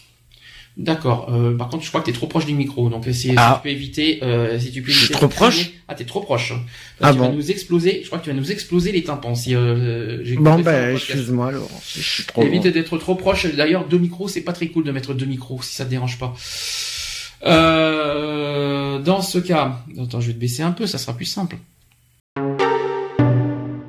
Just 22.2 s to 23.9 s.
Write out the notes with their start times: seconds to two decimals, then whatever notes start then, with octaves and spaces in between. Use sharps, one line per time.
22.36 C#3
22.59 G4 A4 A#4 A#5
23.19 B2 D4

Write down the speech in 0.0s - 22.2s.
D'accord. Euh, par contre, je crois que t'es trop proche du micro, donc si, si Ah. tu peux éviter, euh, si tu peux Je suis trop proche Ah, t'es trop proche. Ah tu vas nous exploser. Je crois que tu vas nous exploser les tympans si euh, Bon, ben, excuse-moi, Laurent, si je suis trop Évite d'être trop proche. D'ailleurs, deux micros, c'est pas très cool de mettre deux micros si ça te dérange pas. Euh, dans ce cas, attends, je vais te baisser un peu, ça sera plus simple.